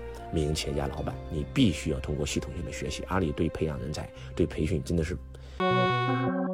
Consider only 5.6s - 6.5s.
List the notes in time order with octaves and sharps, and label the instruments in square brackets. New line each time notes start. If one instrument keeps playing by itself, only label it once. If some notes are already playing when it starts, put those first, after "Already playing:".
Already playing: [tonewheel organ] F#3 [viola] F#4
[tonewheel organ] B2
B2
C4
F#3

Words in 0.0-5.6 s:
民营企业家老板，你必须要通过系统性的学习。阿里对培养人才、对培训真的是。